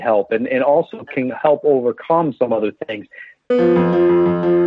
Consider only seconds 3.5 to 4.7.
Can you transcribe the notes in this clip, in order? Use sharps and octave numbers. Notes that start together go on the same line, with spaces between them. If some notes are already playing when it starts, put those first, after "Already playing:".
Already playing: B3
F3
F2
F3
F2
F2
F3